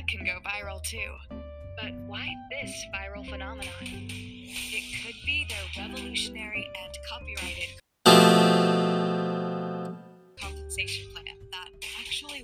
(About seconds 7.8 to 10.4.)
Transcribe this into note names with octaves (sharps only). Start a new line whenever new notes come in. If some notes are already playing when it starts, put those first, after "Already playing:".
B2 F3 A3 C4 G4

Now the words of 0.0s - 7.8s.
can go viral too. But why this viral phenomenon? It could be their revolutionary and copyrighted